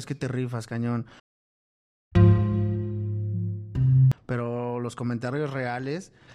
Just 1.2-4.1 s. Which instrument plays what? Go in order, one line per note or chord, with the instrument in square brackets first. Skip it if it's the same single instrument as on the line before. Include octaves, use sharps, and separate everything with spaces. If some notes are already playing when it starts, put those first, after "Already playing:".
[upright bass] G#2 [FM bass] F3
[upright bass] C3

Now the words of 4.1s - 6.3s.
Pero los comentarios reales